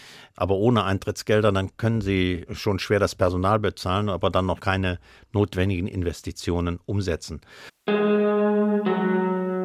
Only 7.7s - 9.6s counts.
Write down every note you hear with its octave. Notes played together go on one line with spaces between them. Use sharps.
G#3
F#3